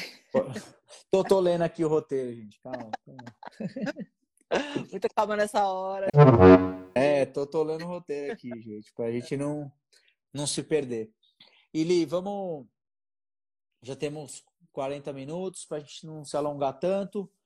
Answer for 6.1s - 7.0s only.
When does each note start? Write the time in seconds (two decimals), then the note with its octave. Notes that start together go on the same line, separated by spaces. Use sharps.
6.16 D3
6.23 C3
6.30 A#2
6.36 F#2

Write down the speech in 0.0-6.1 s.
tô, tô lendo aqui o roteiro, gente. Calma. calma. Muita calma nessa hora.